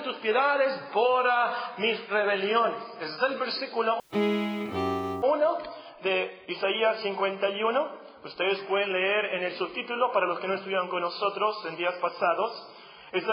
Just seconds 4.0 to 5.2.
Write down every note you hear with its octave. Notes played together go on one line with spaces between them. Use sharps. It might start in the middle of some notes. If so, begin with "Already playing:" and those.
G#3 E4 G#4
F#2 G4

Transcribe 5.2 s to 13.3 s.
1 de Isaías 51. Ustedes pueden leer en el subtítulo para los que no estuvieron con nosotros en días pasados. Esto